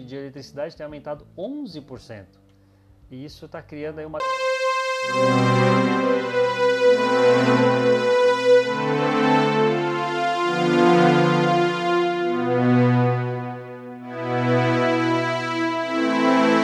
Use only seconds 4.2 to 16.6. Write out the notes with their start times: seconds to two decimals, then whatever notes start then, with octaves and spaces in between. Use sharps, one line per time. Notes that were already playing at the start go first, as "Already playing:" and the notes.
Already playing: C5
5.01 B2 G3 C4
5.90 B4
6.81 B2 A3 C4
7.70 B4
8.60 D3 A3 C4 A4
9.50 F4
10.40 D3 F3 B3
12.20 B2 B3
13.99 B2 B3 E4
15.79 E3 A3 C4 E4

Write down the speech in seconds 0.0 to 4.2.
de eletricidade tem aumentado 11%. E isso está criando aí uma